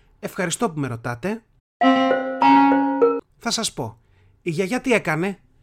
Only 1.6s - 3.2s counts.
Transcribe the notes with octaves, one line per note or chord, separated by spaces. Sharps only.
C4 F5
C5
C#4 A#5
C5
A#4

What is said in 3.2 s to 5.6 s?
Θα σας πω. Η γιαγιά τι έκανε,